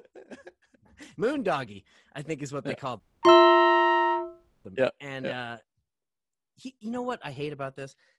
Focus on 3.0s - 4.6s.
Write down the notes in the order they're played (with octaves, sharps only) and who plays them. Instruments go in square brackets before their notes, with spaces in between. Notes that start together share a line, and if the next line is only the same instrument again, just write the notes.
[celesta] F4 E5 [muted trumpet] A#5 [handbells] C6 E6